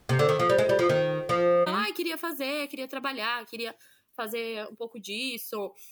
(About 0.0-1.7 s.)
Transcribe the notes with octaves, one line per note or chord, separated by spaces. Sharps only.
C3
D3
D#3
F3
G3
G#3
G3
F3
D#3
F3